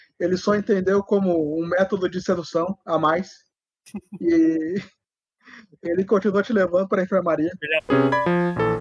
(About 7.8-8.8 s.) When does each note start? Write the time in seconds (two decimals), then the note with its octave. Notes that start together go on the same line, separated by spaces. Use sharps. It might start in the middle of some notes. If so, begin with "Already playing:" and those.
7.89 C3 C#4 G#4 B4
8.12 D5 B5 G#6
8.26 F3
8.56 A#1 E3 A4